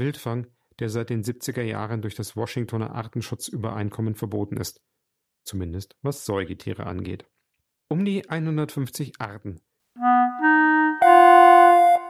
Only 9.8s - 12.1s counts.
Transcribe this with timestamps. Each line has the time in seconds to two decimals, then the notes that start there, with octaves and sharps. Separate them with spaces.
9.99 B3
10.41 D#4
11.02 F4 F5 F#5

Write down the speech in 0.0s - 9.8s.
Wildfang, der seit den 70er Jahren durch das Washingtoner Artenschutzübereinkommen verboten ist. Zumindest was Säugetiere angeht. Um die 150 Arten